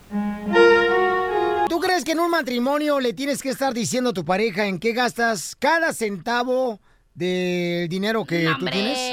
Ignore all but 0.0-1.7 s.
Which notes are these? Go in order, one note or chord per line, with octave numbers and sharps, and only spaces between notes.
G#3
F4 A#4
F#4
F4 G#4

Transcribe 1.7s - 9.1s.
¿Tú crees que en un matrimonio le tienes que estar diciendo a tu pareja en qué gastas cada centavo del dinero que tú tienes?